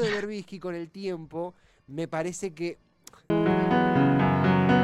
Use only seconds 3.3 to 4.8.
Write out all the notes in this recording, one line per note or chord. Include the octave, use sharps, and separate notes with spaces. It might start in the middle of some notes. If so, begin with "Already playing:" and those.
Already playing: E3 G#3
F#3
B3
C#3
F#2
F#3
B3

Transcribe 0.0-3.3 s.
de Berbisky con el tiempo, me parece que.